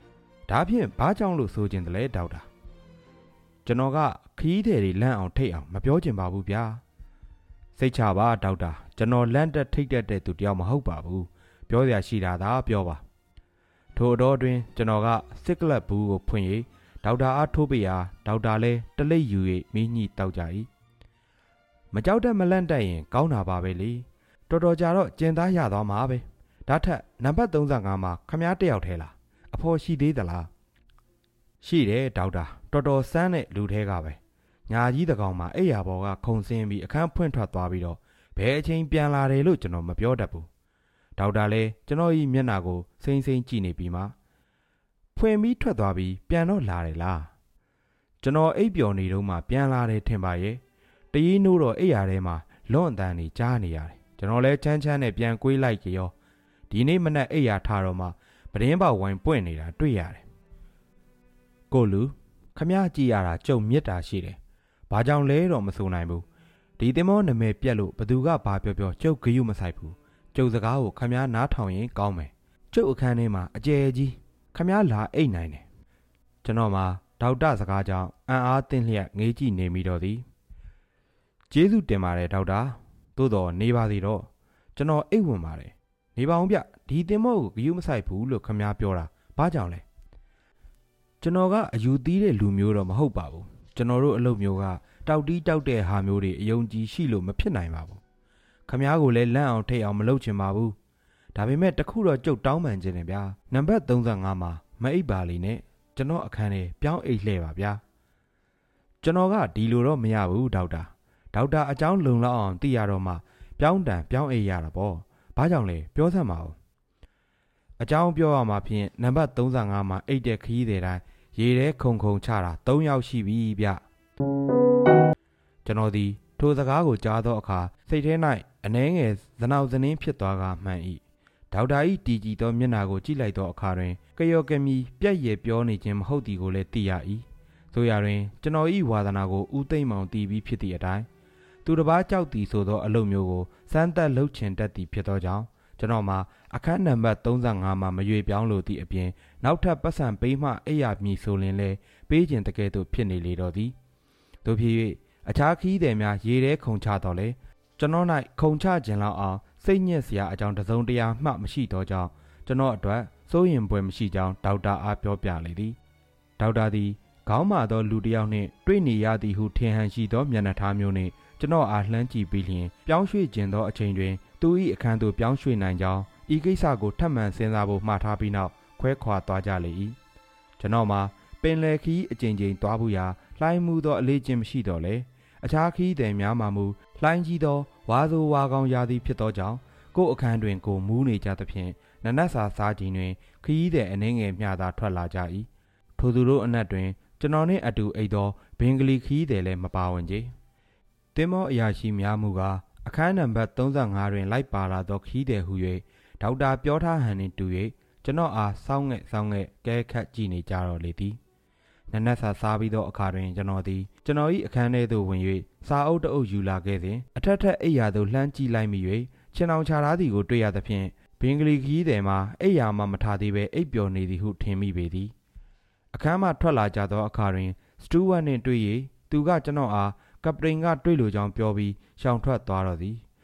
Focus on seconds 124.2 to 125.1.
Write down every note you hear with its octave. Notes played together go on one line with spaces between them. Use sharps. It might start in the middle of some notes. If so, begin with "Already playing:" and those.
Already playing: C#3
B3
D#3 F#4 F#5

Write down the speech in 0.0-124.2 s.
ဒါဖြင့်ဘာကြောင့်လို့ဆိုခြင်းတလဲဒေါက်တာကျွန်တော်ကခီးတယ်တွေလန့်အောင်ထိတ်အောင်မပြောချင်ပါဘူးဗျာစိတ်ချပါဒေါက်တာကျွန်တော်လန့်တက်ထိတ်တက်တဲ့သူတယောက်မဟုတ်ပါဘူးပြောရရှိတာသာပြောပါထို့တော့တွင်ကျွန်တော်ကစစ်ကလပ်ဘူးကိုဖွင့်၍ဒေါက်တာအားထိုးပေးရာဒေါက်တာလည်းတလိပ်ယူ၍မိညှိတောက်ကြ၏မကြောက်တဲ့မလန့်တက်ရင်ကောင်းတာပါပဲလေတော်တော်ကြာတော့ကျင်သားရသွားမှာပဲ ဒါထက်နံပါတ်35မှာခမားတယောက်ထဲလား အဖော်ရှိသေးသလားရှိတယ်ဒေါက်တာတော်တော်စမ်းတဲ့လူထဲကပဲညာကြီးတကောင်မှာအိယာဘော်ကခုံစင်းပြီးအခန်းဖွင့်ထွက်သွားပြီးတော့ဘယ်အချိန်ပြန်လာတယ်လို့ကျွန်တော်မပြောတတ်ဘူးဒေါက်တာလည်းကျွန်တော်ဤမျက်နှာကိုစိမ့်စိမ့်ကြည့်နေပြီးမှဖွင့်ပြီးထွက်သွားပြီးပြန်တော့လာတယ်လားကျွန်တော်အိပ်ပျော်နေတော့မှပြန်လာတယ်ထင်ပါရဲ့တရီးနိုးတော့အိယာထဲမှာလွန့်အတန်နေကြားနေရတယ်ကျွန်တော်လည်းချမ်းချမ်းနဲ့ပြန်ကွေးလိုက်ကြောဒီနေ့မနက်အိယာထားတော့မှပဒင်းပေါဝိုင်းပွင့်နေတာတွေ့ရတယ်ကိုလူခမကြည့်ရတာကြုံမြစ်တာရှိတယ်ဘာကြောင့်လဲတော့မဆိုနိုင်ဘူးဒီတင်မောနာမည်ပြက်လို့ဘသူကဘာပြောပြောကျုပ်ဂယုမဆိုင်ဘူးကျုပ်စကားကိုခမနားထောင်ရင်ကောင်းမယ်ကျုပ်အခန်းထဲမှာအကျယ်ကြီးခမလာအိတ်နိုင်တယ်ကျွန်တော်မှာဒေါက်တာစကားကြောင့်အံ့အားသင့်လျက်ငေးကြည့်နေမိတော့သည်ကျေးဇူးတင်ပါတယ်ဒေါက်တာသို့တော်နေပါသေးတော့ကျွန်တော်အိတ်ဝင်ပါတယ်နေပါအောင်ဗျဒီတင်မောကိုဂယုမဆိုင်ဘူးလို့ခမပြောတာဘာကြောင့်လဲကျွန်တော်ကအယူသီးတဲ့လူမျိုးတော့မဟုတ်ပါဘူး ကျွန်တော်တို့အလုပ်မျိုးကတောက်တီးတောက်တဲ့ဟာမျိုးတွေအယုံကြည်ရှိလို့မဖြစ်နိုင်ပါဘူးခမားကိုလည်းလန့်အောင်ထိတ်အောင်မလုပ်ချင်ပါဘူးဒါပေမဲ့တခုတော့ကြုတ်တောင်းပန်ခြင်းတယ်ဗျာ နံပါတ်35မှာမအိပ်ပါလိနဲ့ ကျွန်တော်အခန်းထဲပြောင်းအိတ်လှည့်ပါဗျာကျွန်တော်ကဒီလိုတော့မရဘူးဒေါက်တာဒေါက်တာအကြောင်းလုံလောက်အောင်သိရတော့မှပြောင်းတန်ပြောင်းအိတ်ရတာပေါ့ဘာကြောင့်လဲပြောစမ်းပါဦး အကြောင်းပြောရမှာဖြင့်နံပါတ်35မှာအိတ်တဲ့ခရီးတွေတိုင်း ရေထဲခုံခုံချတာ3ယောက်ရှိပြီဗျ